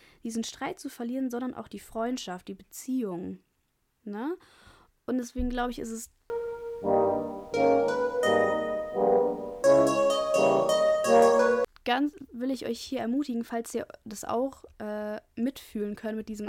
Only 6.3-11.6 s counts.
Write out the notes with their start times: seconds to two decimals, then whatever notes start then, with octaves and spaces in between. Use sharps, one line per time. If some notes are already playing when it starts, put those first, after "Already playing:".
Already playing: A#4
6.83 G2 D#3 G3 A#3 D#4
7.53 G#2 D#3 A#3 C#4 A#4
7.88 B4
8.23 G#1 G#2 G3 A#3 D#4 D#5
8.93 A#1 A#2 G3 B3
9.64 C#2 C#3 G#3 C#4 E4 C#5
9.87 C#5
10.10 D#5
10.34 D#2 C#3 E3 G3 A#3 C#5
10.69 D#5
11.04 A#2 G3 A#3 C#5
11.22 C#5
11.39 B4